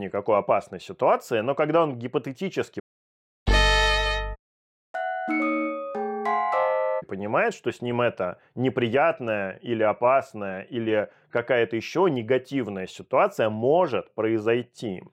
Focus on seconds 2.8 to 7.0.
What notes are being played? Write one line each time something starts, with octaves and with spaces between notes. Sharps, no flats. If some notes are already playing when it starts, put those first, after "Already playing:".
G1 A4 D#5
E5 F#5 F#6
A#3 D#4 E6 C#7
C#5 D#6
A3 G#4 G5
F5 F#5 G#5 C6 B6
C5 D#5 A5 D6 E6 B6